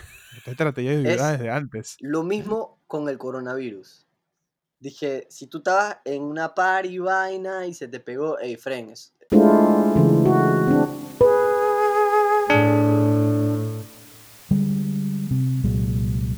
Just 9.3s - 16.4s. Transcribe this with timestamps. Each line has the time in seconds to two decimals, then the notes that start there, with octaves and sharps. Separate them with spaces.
9.32 G#3 A3 D4 E4 F4 C5
9.96 C#3 E3
10.26 F#4
10.67 C4 D4
11.21 G#4 B4
12.50 A2 D4
14.51 D3 G3 G#3
15.31 C3
15.64 C2 A#2 F#3 G#3